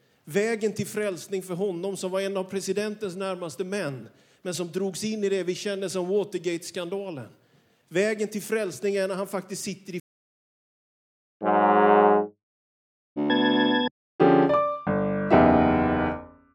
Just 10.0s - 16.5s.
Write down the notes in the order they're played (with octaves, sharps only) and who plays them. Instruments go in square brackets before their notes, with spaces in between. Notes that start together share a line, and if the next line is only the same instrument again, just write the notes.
[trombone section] G#2 F#3 G#3
[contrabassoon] D2
[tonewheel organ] B3 A5 G#6
[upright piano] D3 F3 C#4 G4 G#4
D5 D6
G1
F#1 E2 B3 D#4 G4 E5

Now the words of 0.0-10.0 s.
Vägen till frälsning för honom som var en av presidentens närmaste män, men som drogs in i det vi känner som Watergate-skandalen. Vägen till frälsning är när han faktiskt sitter i